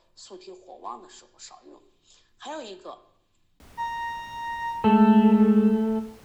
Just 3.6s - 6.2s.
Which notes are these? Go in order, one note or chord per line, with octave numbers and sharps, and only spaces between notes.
A#5
G#3 A3 A4